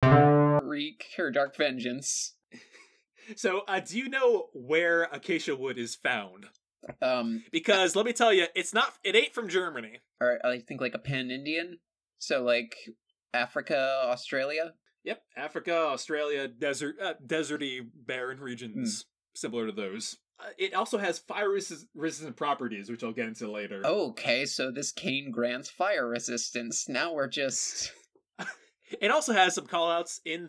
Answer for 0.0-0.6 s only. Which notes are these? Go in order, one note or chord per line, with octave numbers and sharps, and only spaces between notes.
C3
D3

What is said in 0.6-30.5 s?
wreak her dark vengeance, So, uh, do you know where acacia wood is found? um, Because let me tell you, it's not. It ain't from Germany. or I think like a pan Indian, so like Africa, Australia. Yep, Africa, Australia, desert, uh, deserty, barren regions similar to those. Uh, it also has fire resist- resistant properties, which I'll get into later. Okay, so this cane grants fire resistance. Now we're just It also has some callouts in